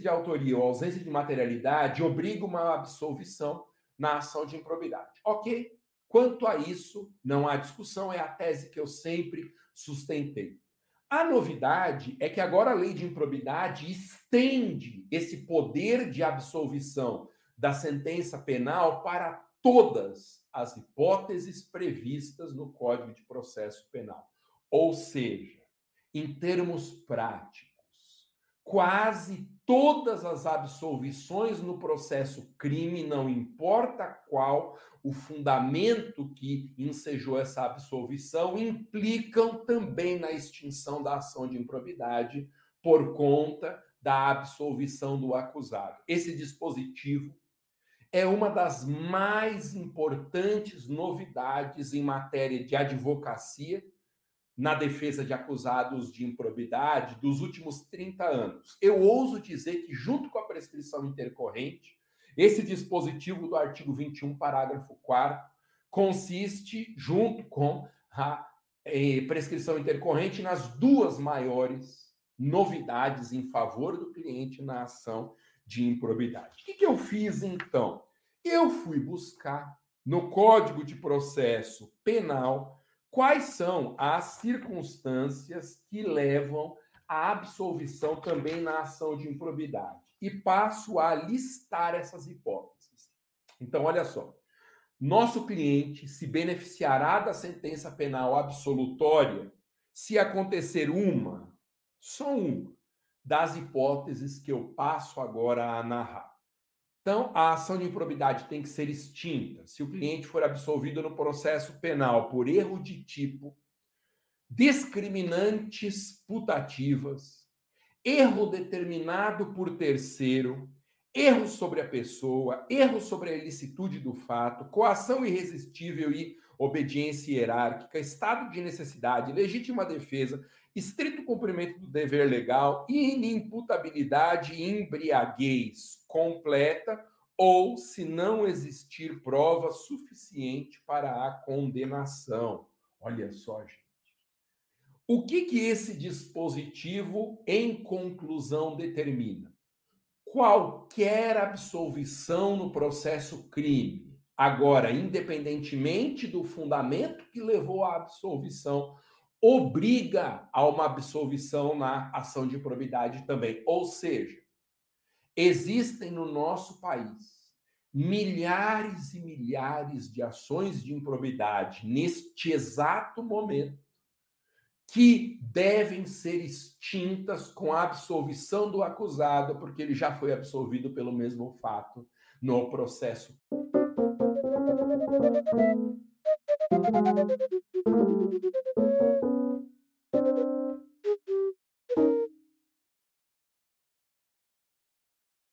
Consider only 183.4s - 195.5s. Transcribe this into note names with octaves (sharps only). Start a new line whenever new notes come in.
C4 D4
C4 D4 F#4
A#3 C4 A#4
A#3 C4 C5
C#5
C4 C5
C#5
C#4
C4 D5
C#5
C#4
D5
C4
D#5
C#4 C#5
A#3 C4 D5
D5
D#5
A#3
A3 B3 E5
D#5
D5
D#5
F3 G3 F5
F5
A3
F#3 G#3 F5
F#5
D5
C5
C5
F#4
F#4
A3 F4
A#3
G3 A3 E4
E4
F#4
F#4
F#4
C5
C5
A3 B3 C#5
A#3 C4
B3 C#4
C4 D4 D5
C5
B4
G#4
G4
B4
C#4 D#4 A#4